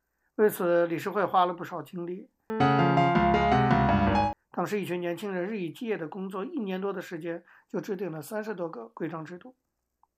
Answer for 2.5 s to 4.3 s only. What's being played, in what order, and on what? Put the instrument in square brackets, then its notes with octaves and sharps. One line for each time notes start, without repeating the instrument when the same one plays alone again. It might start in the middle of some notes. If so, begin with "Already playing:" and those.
Already playing: [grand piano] A3
C#3 F#5
F3 F5
F3 F5
C#2 F5
G#3 F5
C3 F#5
C#2
G2
G#1
G#5